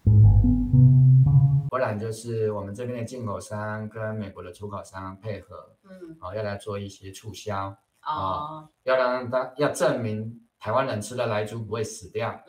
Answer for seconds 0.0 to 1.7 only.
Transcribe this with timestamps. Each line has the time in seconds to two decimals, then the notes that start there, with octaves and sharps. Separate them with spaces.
0.07 G#2
0.23 G1
0.44 B3
0.73 C3
1.26 C#3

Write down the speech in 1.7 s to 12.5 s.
不然就是我们这边的进口商跟美国的出口商配合，嗯，好，要来做一些促销，哦，要让大要证明台湾人吃了莱猪不会死掉，